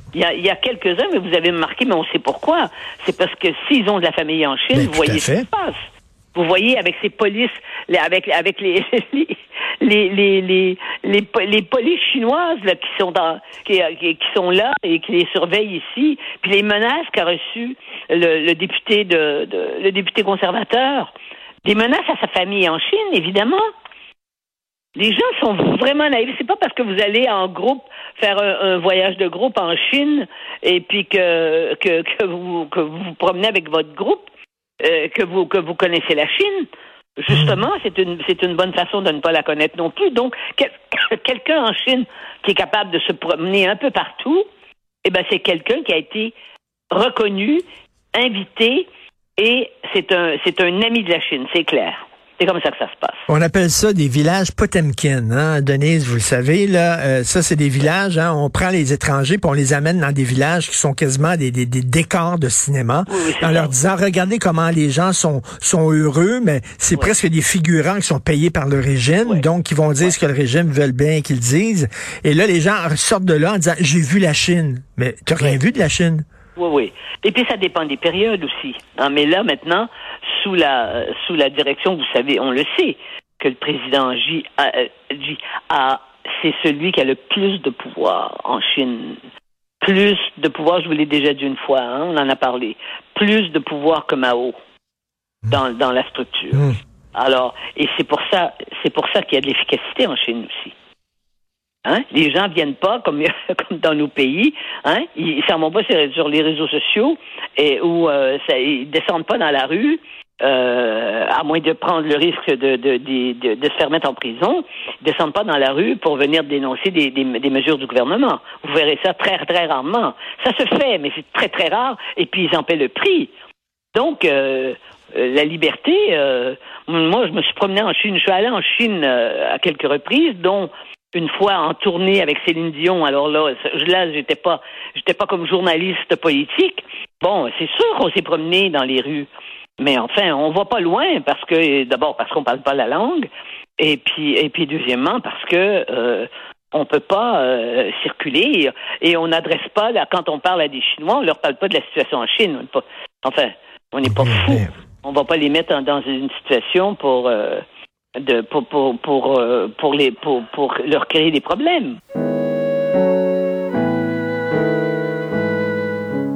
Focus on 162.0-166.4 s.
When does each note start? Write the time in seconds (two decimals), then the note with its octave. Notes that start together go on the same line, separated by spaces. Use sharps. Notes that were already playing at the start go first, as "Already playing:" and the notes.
162.14 D#3 G#3 B3 E4 C#5
162.94 F#3 C#4 F#4 A4
163.72 A2 E3 B3 B4
164.51 D#3 A3 E4
165.31 G#2 E3 A3 B4
166.11 C#3 G#3 C#4